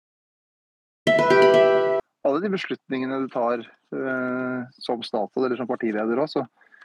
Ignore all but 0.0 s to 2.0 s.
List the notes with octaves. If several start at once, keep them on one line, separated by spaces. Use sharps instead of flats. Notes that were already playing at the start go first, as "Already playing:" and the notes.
E5
B4
G4
B5
E5